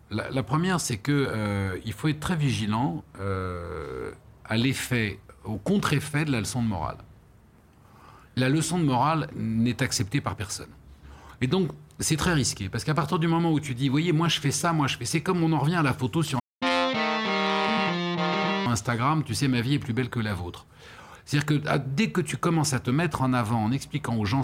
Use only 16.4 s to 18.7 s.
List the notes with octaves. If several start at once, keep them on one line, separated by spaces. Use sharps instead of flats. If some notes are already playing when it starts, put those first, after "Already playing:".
F3 C4
D#3 A3
D#3 G3
A3
G3
F3
D#3 F3
G3
F3
G3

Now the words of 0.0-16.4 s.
La, la première, c'est que il faut être très vigilant à l'effet, au contre-effet de la leçon de morale. La leçon de morale n'est acceptée par personne. Et donc, c'est très risqué, parce qu'à partir du moment où tu dis, voyez, moi je fais ça, moi je fais, c'est comme on en revient à la photo sur